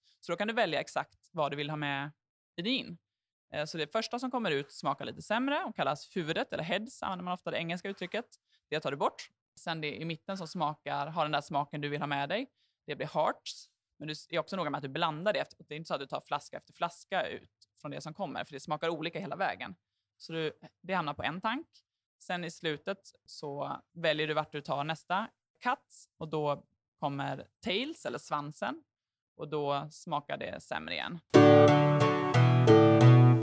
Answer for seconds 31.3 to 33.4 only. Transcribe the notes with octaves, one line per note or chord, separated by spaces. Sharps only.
A2 D3 D4 F#4
D3 F#3
D3 F#3
B2 E3
A2 D3 E4 A4
B2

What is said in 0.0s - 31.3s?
Så då kan du välja exakt vad du vill ha med i din. Eh, så det första som kommer ut smakar lite sämre och kallas huvudet, eller heads använder man ofta det engelska uttrycket. Det tar du bort. Sen det i mitten som smakar, har den där smaken du vill ha med dig. Det blir hearts. Men du är också noga med att du blandar det. Det är inte så att du tar flaska efter flaska ut från det som kommer, för det smakar olika hela vägen. Så du, det hamnar på en tank. Sen i slutet så väljer du vart du tar nästa cut och då kommer tails, eller svansen, och då smakar det sämre igen.